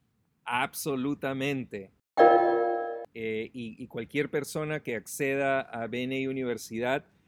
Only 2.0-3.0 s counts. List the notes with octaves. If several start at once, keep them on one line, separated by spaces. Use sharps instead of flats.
F4 A#4 D5 D#5 F5 G5